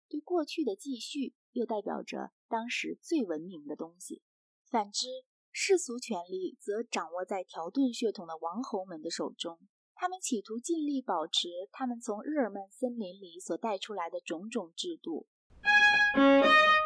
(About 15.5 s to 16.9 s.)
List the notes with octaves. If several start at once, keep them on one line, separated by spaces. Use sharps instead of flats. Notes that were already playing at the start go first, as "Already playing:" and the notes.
G#5
C#4
D#5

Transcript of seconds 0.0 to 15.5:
对过去的继续，又代表着当时最文明的东西。反之，世俗权力则掌握在条顿血统的王侯们的手中。他们企图尽力保持他们从日耳曼森林里所带出来的种种制度。